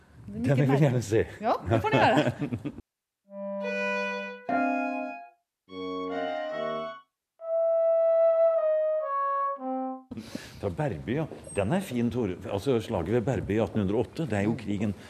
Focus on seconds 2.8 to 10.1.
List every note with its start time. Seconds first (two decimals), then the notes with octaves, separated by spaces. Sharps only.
3.27 G3
3.62 B4
4.49 G#3 C4 D4 F5 G#5
5.70 F#2 C#6
6.10 C4 D4 D#5 F5 F#5
6.52 D#2 E5 F#5 C#6
7.42 E5
8.56 D#5
9.01 C#5
9.59 C4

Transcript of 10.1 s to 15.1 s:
Fra Berby, ja. Den er fin, Tor. Altså, Slaget ved Berby i 1808, det er jo krigen